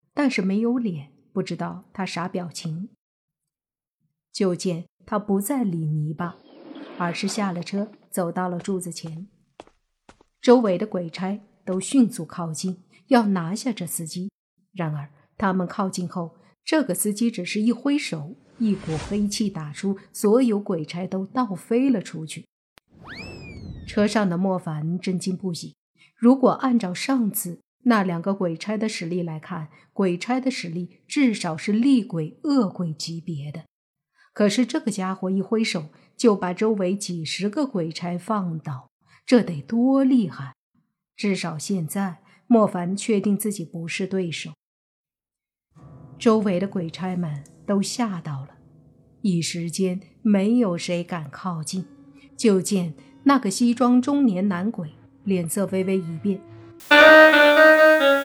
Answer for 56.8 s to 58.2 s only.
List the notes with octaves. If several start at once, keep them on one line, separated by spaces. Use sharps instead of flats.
D4
D#4
D4
D#4
D#4
C#4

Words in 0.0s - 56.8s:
但是没有脸，不知道他啥表情。就见他不再理泥巴，而是下了车，走到了柱子前，周围的鬼差。都迅速靠近，要拿下这司机。然而他们靠近后，这个司机只是一挥手，一股黑气打出，所有鬼差都倒飞了出去。车上的莫凡震惊不已。如果按照上次那两个鬼差的实力来看，鬼差的实力至少是厉鬼、恶鬼级别的。可是这个家伙一挥手，就把周围几十个鬼差放倒，这得多厉害！至少现在，莫凡确定自己不是对手。周围的鬼差们都吓到了，一时间没有谁敢靠近。就见那个西装中年男鬼脸色微微一变，